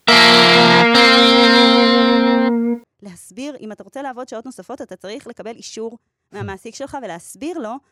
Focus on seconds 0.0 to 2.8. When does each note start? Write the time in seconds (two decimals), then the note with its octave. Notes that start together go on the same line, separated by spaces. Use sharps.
0.08 F3 A#3 E5
0.95 C4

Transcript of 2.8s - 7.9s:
להסביר, אם אתה רוצה לעבוד שעות נוספות, אתה צריך לקבל אישור מהמעסיק שלך ולהסביר לו